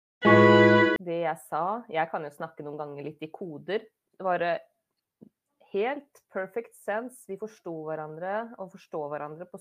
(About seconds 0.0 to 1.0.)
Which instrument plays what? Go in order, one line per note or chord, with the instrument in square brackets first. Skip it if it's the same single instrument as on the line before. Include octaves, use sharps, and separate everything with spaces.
[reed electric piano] A2 F4 C#6 [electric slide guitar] G#3 [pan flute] E4 [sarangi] B4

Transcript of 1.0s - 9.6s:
det jeg sa Jeg kan jo snakke noen ganger litt i koder. Det var eh, helt perfect sense. Vi forsto hverandre, og forstår hverandre på